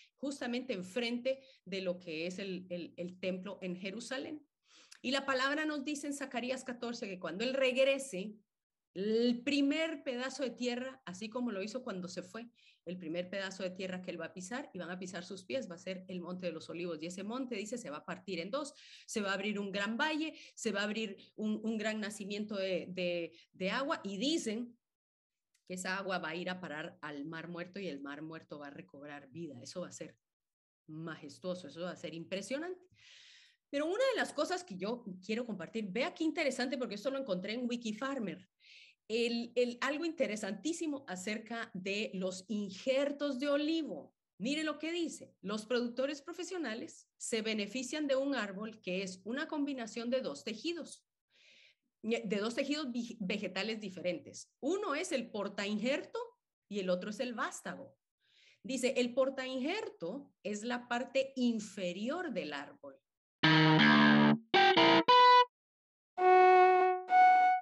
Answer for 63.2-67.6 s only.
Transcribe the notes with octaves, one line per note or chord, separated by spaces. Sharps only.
D#3
D2
F#4 G5
E4 A#4
B4
F#4
F#5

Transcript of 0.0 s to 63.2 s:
justamente enfrente de lo que es el, el templo en Jerusalén. Y la palabra nos dice en Zacarías 14 que cuando él regrese, el primer pedazo de tierra, así como lo hizo cuando se fue, el primer pedazo de tierra que él va a pisar y van a pisar sus pies va a ser el monte de los olivos. Y ese monte, dice, se va a partir en dos, se va a abrir un gran valle, se va a abrir un, gran nacimiento de, de agua y dicen que esa agua va a ir a parar al mar muerto y el mar muerto va a recobrar vida. Eso va a ser majestuoso, eso va a ser impresionante. Pero una de las cosas que yo quiero compartir, vea qué interesante porque esto lo encontré en Wikifarmer, el, algo interesantísimo acerca de los injertos de olivo. Mire lo que dice, los productores profesionales se benefician de un árbol que es una combinación de dos tejidos, de dos tejidos vegetales diferentes. Uno es el portainjerto y el otro es el vástago. Dice, el portainjerto es la parte inferior del árbol